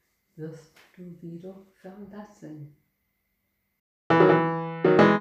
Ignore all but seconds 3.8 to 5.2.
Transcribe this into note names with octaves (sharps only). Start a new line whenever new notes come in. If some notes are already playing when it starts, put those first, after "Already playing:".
E3
D#3 F#3
E3
D#3 F#3
E3 G#3